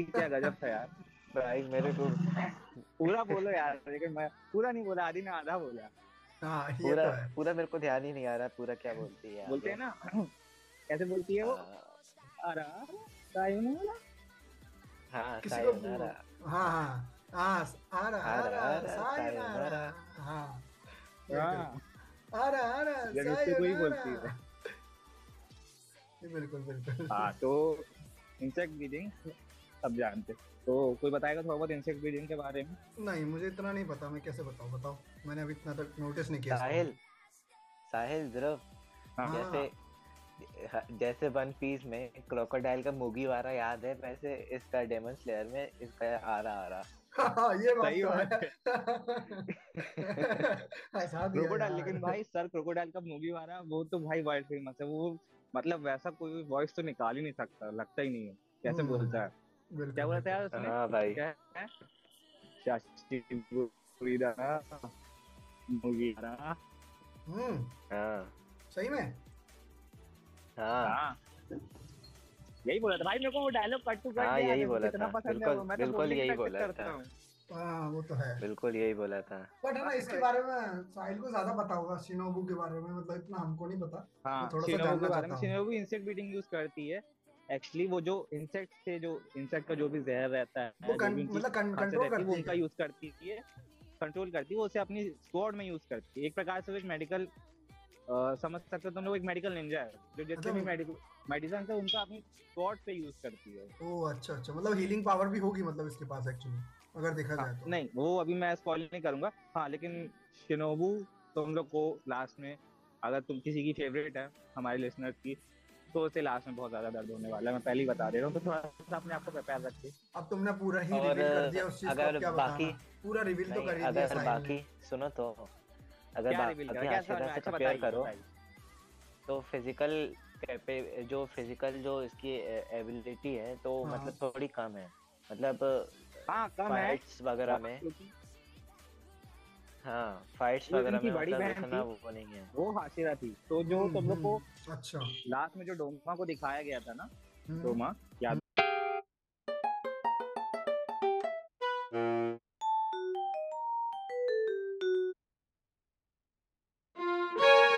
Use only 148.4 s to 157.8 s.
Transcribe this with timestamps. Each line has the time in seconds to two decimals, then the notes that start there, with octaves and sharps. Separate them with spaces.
148.58 G4 G#4 F5 G5
149.48 D5
149.64 G#5
149.84 C5
150.04 A#5
150.20 B4
150.36 A5
150.54 E5
150.67 D5
150.89 A5
151.02 G4
151.24 E5
151.61 B4
151.93 A#2
152.61 A5
152.93 F#4
153.15 G5
153.34 D#5
153.52 A#5
153.93 G5
154.10 B4
154.28 A4
154.48 G4
154.81 F#4
154.95 F#4
156.98 F4
157.40 A#4 C#5 G#5